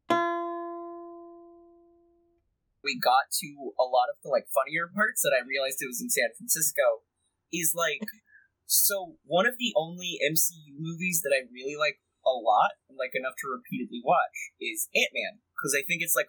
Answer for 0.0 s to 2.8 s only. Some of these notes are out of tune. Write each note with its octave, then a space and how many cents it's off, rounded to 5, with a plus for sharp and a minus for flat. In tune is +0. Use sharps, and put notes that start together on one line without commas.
F4 -35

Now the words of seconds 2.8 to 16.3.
we got to a lot of the like funnier parts that I realized it was in San Francisco, is like so one of the only MCU movies that I really like a lot and like enough to repeatedly watch is Ant Man because I think it's like